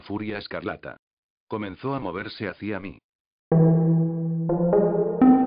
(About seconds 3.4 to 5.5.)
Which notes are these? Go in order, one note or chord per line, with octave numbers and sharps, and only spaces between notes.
E3
F3
G#3
A3
A#3
C4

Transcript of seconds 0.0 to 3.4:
furia escarlata. Comenzó a moverse hacia mí.